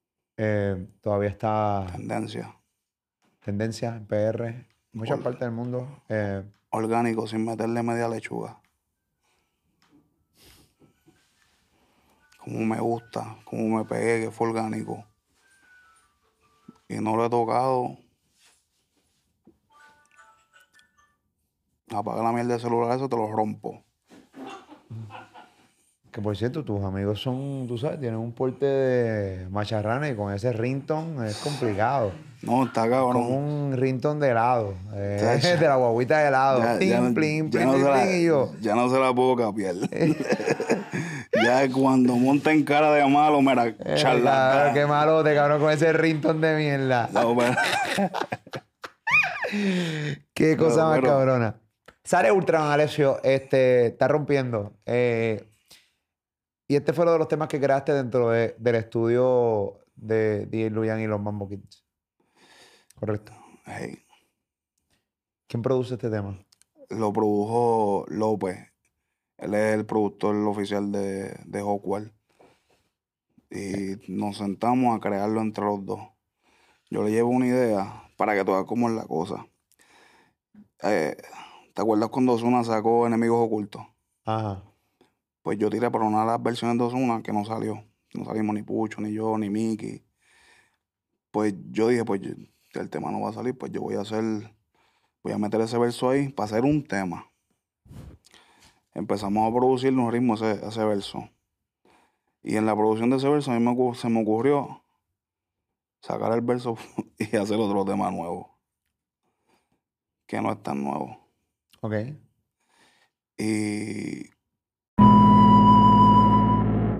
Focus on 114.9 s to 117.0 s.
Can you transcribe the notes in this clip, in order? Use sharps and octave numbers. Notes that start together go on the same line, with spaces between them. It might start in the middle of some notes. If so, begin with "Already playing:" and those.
A1 B2 G#3 B5